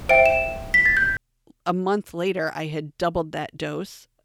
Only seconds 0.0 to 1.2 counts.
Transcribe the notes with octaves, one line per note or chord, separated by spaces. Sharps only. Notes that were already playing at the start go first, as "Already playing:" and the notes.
C5 E5 G5 D7
E7
B6
A6
G6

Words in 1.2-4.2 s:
a month later, I had doubled that dose.